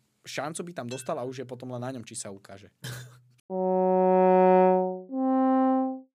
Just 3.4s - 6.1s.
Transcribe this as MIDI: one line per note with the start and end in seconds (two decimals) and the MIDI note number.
3.52 5.06 54
5.12 5.99 60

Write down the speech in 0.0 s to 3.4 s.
šancu by tam dostal a už je potom len na ňom, či sa ukáže.